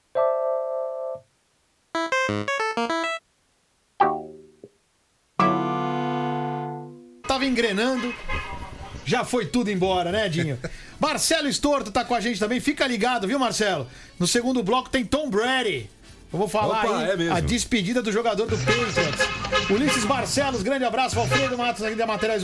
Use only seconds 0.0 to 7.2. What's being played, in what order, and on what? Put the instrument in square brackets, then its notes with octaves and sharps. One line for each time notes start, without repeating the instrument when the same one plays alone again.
[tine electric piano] C5 D5 E5 A5 D6
[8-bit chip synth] E4
C5
G#2
C#5
A4
A#3
E4
E5
[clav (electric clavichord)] D#2 F#4 G4 G5
[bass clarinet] D3 [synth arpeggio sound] F#3 E4 E5 [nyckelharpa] B3 F4 [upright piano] D6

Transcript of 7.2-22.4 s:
tava engrenando, já foi tudo embora, né, Edinho? Marcelo Estorto tá com a gente também. Fica ligado, viu, Marcelo? No segundo bloco tem Tom Brady. Eu vou falar Opa, aí é a despedida do jogador do Patriots. Ulisses Barcelos, grande abraço. Valfredo Matos aqui da Materiais